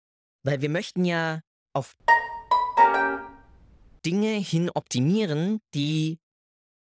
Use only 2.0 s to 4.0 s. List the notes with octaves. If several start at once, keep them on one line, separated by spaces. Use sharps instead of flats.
A#5
B5
A#3 C#4 G4 A#5
G5